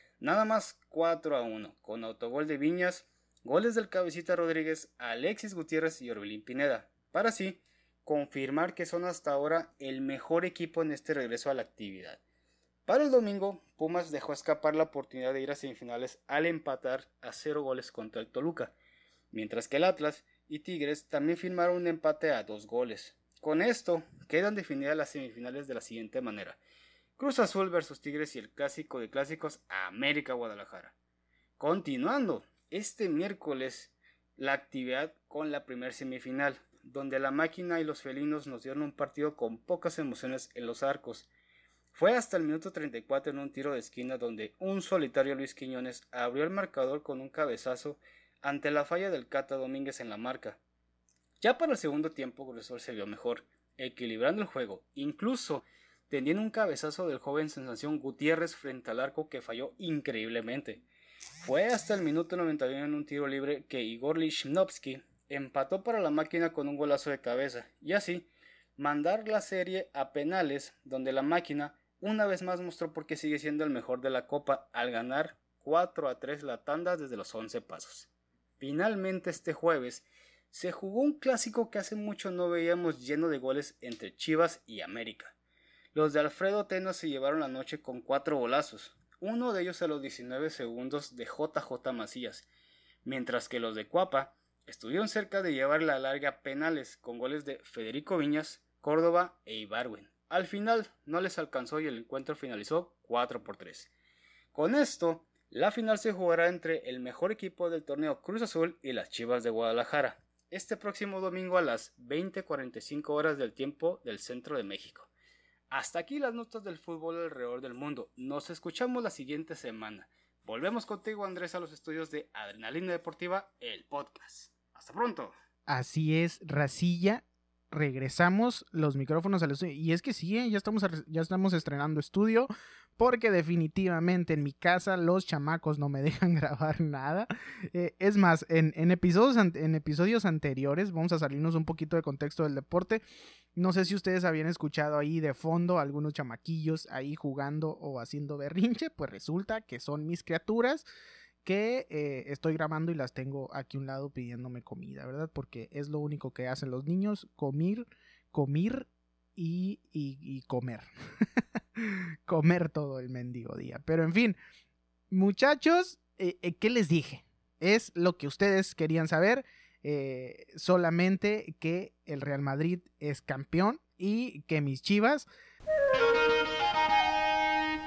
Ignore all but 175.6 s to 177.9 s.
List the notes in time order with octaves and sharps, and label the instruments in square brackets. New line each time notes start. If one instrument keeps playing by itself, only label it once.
[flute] D#5
C#5
C5
[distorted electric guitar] C4
[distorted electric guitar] C#4 [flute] A#4
[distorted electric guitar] D#4
D#4
D#4
[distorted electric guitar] F4 [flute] G#5
[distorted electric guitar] D#4 [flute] A#5
[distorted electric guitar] D#4 [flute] G#5
[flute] F#5
G#5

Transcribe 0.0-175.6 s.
nada más 4 a 1, con autogol de Viñas, goles del cabecita Rodríguez, Alexis Gutiérrez y Orbelín Pineda, para así confirmar que son hasta ahora el mejor equipo en este regreso a la actividad. Para el domingo, Pumas dejó escapar la oportunidad de ir a semifinales al empatar a cero goles contra el Toluca, mientras que el Atlas y Tigres también firmaron un empate a dos goles. Con esto, quedan definidas las semifinales de la siguiente manera. Cruz Azul versus Tigres y el clásico de clásicos América Guadalajara. Continuando, este miércoles la actividad con la primera semifinal, donde la máquina y los felinos nos dieron un partido con pocas emociones en los arcos. Fue hasta el minuto 34 en un tiro de esquina donde un solitario Luis Quiñones abrió el marcador con un cabezazo ante la falla del Cata Domínguez en la marca. Ya para el segundo tiempo Azul se vio mejor, equilibrando el juego, incluso teniendo un cabezazo del joven sensación Gutiérrez frente al arco que falló increíblemente. Fue hasta el minuto 91 en un tiro libre que Igor Lichnowsky empató para la máquina con un golazo de cabeza y así mandar la serie a penales donde la máquina una vez más mostró por qué sigue siendo el mejor de la copa al ganar 4 a 3 la tanda desde los 11 pasos. Finalmente este jueves se jugó un clásico que hace mucho no veíamos lleno de goles entre Chivas y América. Los de Alfredo Teno se llevaron la noche con cuatro golazos, uno de ellos a los 19 segundos de JJ Macías, mientras que los de Cuapa estuvieron cerca de llevar la larga penales con goles de Federico Viñas, Córdoba e Ibarwen. Al final no les alcanzó y el encuentro finalizó 4 por 3. Con esto, la final se jugará entre el mejor equipo del torneo Cruz Azul y las Chivas de Guadalajara, este próximo domingo a las 20:45 horas del tiempo del centro de México. Hasta aquí las notas del fútbol alrededor del mundo. Nos escuchamos la siguiente semana. Volvemos contigo, Andrés, a los estudios de Adrenalina Deportiva, el podcast. Hasta pronto. Así es, Racilla. Regresamos los micrófonos al estudio. Y es que sí, ¿eh? ya, estamos, ya estamos estrenando estudio. Porque definitivamente en mi casa los chamacos no me dejan grabar nada. Eh, es más, en, en, episodios, en episodios anteriores, vamos a salirnos un poquito de contexto del deporte. No sé si ustedes habían escuchado ahí de fondo algunos chamaquillos ahí jugando o haciendo berrinche, pues resulta que son mis criaturas que eh, estoy grabando y las tengo aquí a un lado pidiéndome comida, ¿verdad? Porque es lo único que hacen los niños, comer, comer y, y, comer. comer todo el mendigo día. Pero en fin, muchachos, eh, eh, ¿qué les dije? Es lo que ustedes querían saber. Solamente que el Real Madrid es campeón y que mis Chivas